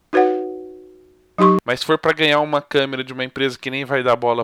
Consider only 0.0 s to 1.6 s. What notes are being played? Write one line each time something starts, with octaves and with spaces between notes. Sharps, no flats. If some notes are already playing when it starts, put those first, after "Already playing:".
D#4 F#4 B4 C#5 F#5
F#3 D#4 G4 C6 C#6